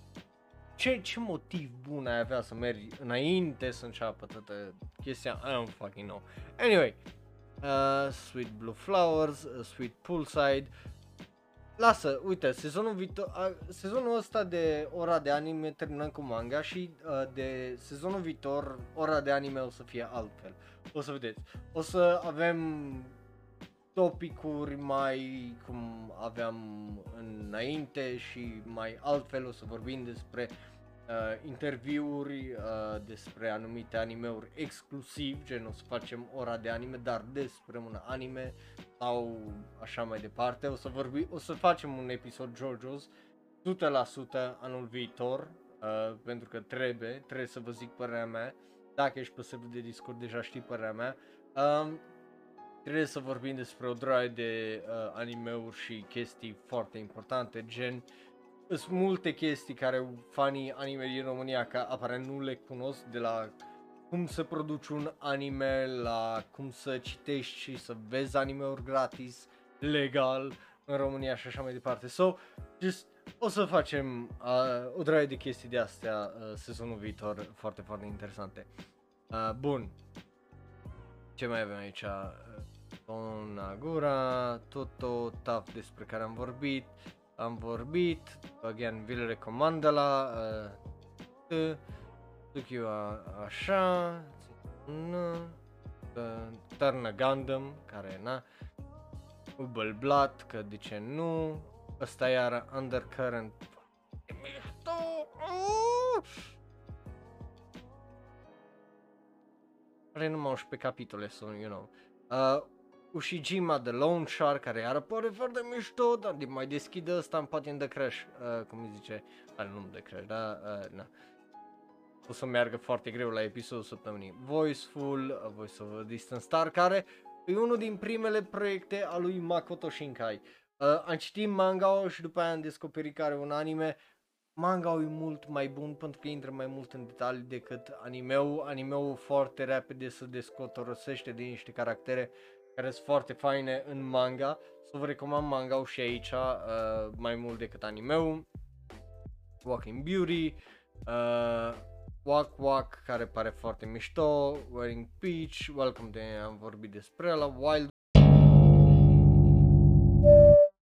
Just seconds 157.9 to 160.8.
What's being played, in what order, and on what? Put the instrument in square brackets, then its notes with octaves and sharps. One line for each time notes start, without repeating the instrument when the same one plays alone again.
[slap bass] G1 C#2 [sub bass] D3
[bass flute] D5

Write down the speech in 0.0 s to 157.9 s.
ce, ce motiv bun ai avea să mergi înainte să înceapă toată chestia, I don't fucking know. Anyway, uh, Sweet Blue Flowers, uh, Sweet Poolside, Lasă, uite, sezonul viitor, uh, sezonul ăsta de ora de anime terminăm cu manga și uh, de sezonul viitor ora de anime o să fie altfel. O să vedeți. O să avem topicuri mai cum aveam înainte și mai altfel o să vorbim despre uh, interviuri uh, despre anumite animeuri exclusiv, gen o să facem ora de anime, dar despre un anime sau așa mai departe. O să, vorbi, o să facem un episod JoJo's 100% anul viitor, uh, pentru că trebuie, trebuie să vă zic părerea mea. Dacă ești pe server de Discord deja știi părerea mea. Uh, trebuie să vorbim despre o droaie de uh, animeuri și chestii foarte importante, gen sunt multe chestii care fanii anime din România ca aparent nu le cunosc de la cum să produci un anime, la cum să citești și să vezi animeuri gratis, legal în România și așa mai departe. So, just o să facem uh, o draie de chestii de astea uh, sezonul viitor foarte, foarte interesante. Uh, bun. Ce mai avem aici? Dona Gura, Toto, Taf despre care am vorbit, am vorbit, again, vi le recomandă la uh, duc eu a, așa, nu, Turn Gundam, care na, Ubel Blood, că de ce nu, ăsta iară Undercurrent. Mișto! Uh! Are numai 11 capitole, so, you know. Uh, Ushijima The Lone Shark, care iară pare foarte mișto, dar de mai deschide ăsta în Patin de Crash, uh, cum îi zice, are nume de Crash, da, uh, na. O să meargă foarte greu la episodul săptămânii. Voiceful, uh, Voice of a Distant Star, care e unul din primele proiecte a lui Makoto Shinkai. Uh, am citit manga și după aia am descoperit că are un anime. Manga e mult mai bun pentru că intră mai mult în detalii decât animeul. Animeul foarte repede se descotorosește din niște caractere care sunt foarte faine în manga. Să vă recomand manga și aici uh, mai mult decât animeul. Walking Beauty, uh, Walk Walk, care pare foarte mișto, Wearing Peach, Welcome de am vorbit despre la Wild